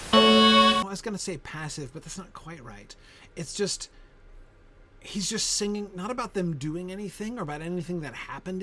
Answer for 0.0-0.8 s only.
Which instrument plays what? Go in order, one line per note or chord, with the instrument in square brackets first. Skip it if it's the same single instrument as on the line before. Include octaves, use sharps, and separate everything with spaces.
[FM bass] A3 [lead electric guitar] F#4 [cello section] C#5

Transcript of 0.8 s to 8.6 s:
was going to say passive, but that's not quite right. It's just he's just singing not about them doing anything or about anything that happened